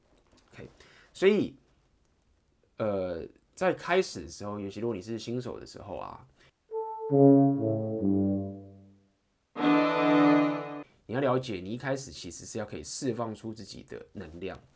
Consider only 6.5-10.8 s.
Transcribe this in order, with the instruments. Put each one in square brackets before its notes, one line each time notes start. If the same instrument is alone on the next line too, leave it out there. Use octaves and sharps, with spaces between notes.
[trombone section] A4
C#3
A2
G2
[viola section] D3 E3 D4 D#5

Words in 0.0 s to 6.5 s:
OK，所以，呃，在开始的时候，尤其如果你是新手的时候啊，